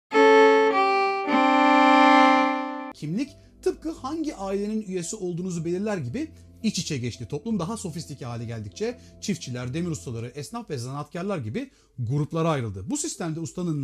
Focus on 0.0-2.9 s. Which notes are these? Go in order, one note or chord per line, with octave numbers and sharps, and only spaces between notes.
C#4 A4
G4
C4 D4